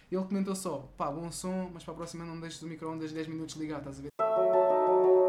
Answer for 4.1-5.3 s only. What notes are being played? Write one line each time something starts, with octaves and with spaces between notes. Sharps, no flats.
A3 E5
F#3
F#3 A5
D#4
F#3
F#3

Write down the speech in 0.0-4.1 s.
Ele comentou só, pá, bom som, mas para a próxima não deixes o micro-ondas 10 minutos ligado, estás a ver?